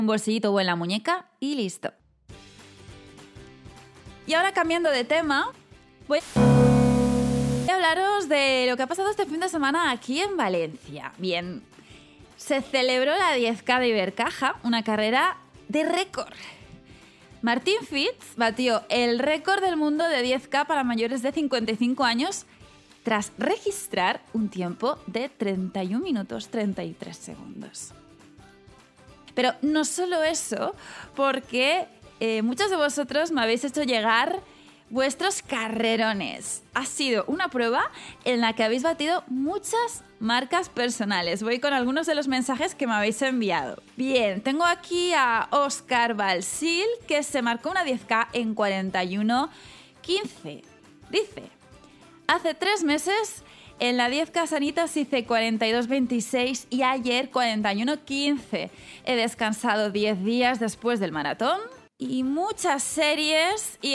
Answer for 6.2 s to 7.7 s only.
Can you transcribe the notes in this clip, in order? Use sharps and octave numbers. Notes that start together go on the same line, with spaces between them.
C#2 B3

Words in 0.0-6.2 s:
un bolsillito o en la muñeca y listo. Y ahora cambiando de tema, voy